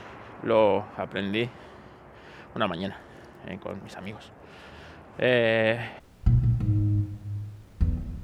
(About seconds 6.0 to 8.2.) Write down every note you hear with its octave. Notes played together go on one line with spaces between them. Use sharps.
A#2
A2
G#2
E2